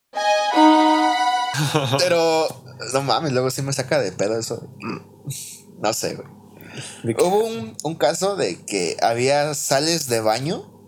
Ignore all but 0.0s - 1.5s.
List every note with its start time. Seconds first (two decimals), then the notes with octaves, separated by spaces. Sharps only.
0.15 D#5 G#5
0.54 D#4 F#5 B5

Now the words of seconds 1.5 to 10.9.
Pero no mames, luego sí me saca de pedo eso. No sé, güey. Hubo un, un caso de que había sales de baño